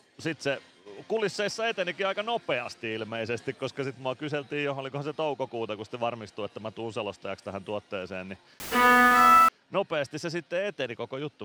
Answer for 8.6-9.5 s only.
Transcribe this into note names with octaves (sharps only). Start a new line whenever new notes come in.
B3
E5